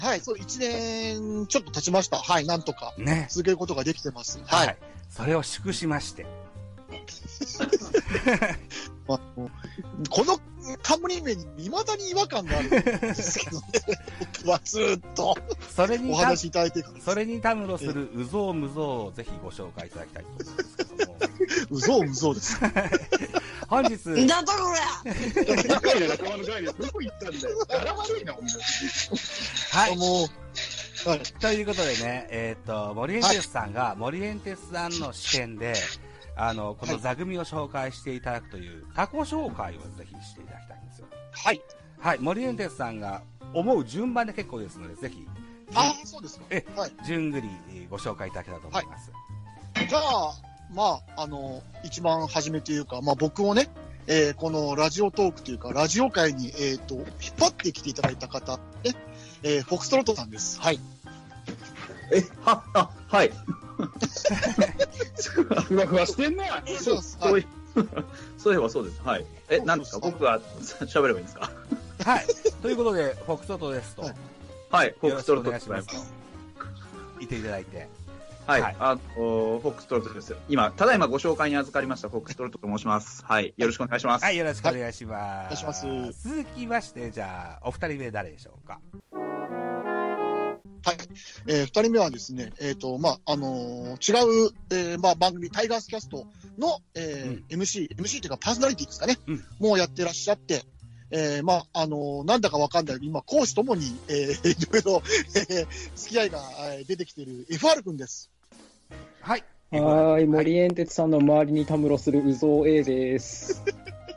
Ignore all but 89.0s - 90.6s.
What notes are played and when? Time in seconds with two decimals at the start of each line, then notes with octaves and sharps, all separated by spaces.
89.13 D3 G#3 B3 D#4 F#4
89.48 A#2 F3 B3
89.81 G#3 B3 F4
90.15 A#2 F3 G#3 D#4 G#4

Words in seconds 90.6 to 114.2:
はい。えー二人目はですね、えっ、と、まあ、あのー違う、えーまあ、番組、タイガースキャスト の、えー MC、MC というかパーソナリティですかね、うんもうやってらっしゃって、えーまあ、あのーなんだかわかんない、今、講師ともに、えー、いろいろ、えー付き合いが えー出てきている FR 君です。はい。はーい、森エンテツさんの周りにたむろするうぞう A です。